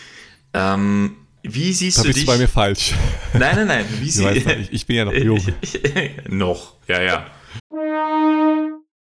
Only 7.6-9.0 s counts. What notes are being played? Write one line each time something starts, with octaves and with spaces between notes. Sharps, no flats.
D#4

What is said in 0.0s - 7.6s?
Ähm, wie siehst da du bist dich? bei mir falsch. Nein, nein, nein. Wie sie weißt, ich, ich, bin ja noch jung. noch, ja, ja.